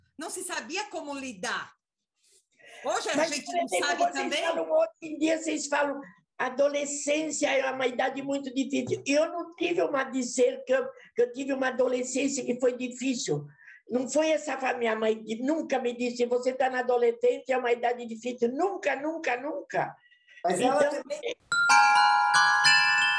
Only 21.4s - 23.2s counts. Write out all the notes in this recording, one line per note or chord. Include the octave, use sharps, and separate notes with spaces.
F6
G#5 A#5 C6 G6 G#6 D7
B5 F#6
C6 D6 F#6 G#6
C6 F#6 A6 D7 E7 F#7
E7 G7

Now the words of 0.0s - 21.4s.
não se sabia como lidar. Hoje a Mas, gente não exemplo, sabe vocês também. falam, hoje em dia vocês falam, adolescência é uma idade muito difícil. Eu não tive uma dizer que eu, que eu tive uma adolescência que foi difícil. Não foi essa minha mãe que nunca me disse, você está na adolescência, é uma idade difícil. Nunca, nunca, nunca. Mas então, ela também